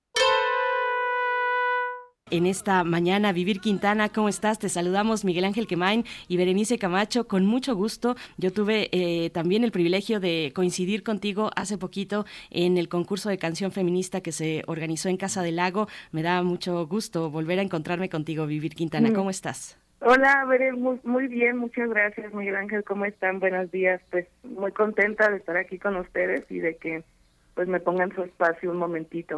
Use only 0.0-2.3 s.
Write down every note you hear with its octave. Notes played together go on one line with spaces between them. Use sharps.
A4 B4 C5